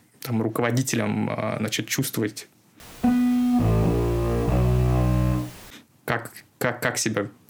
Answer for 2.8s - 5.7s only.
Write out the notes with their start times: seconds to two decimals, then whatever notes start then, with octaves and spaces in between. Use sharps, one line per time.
3.04 B3
3.60 A1
3.84 A#1
4.48 B1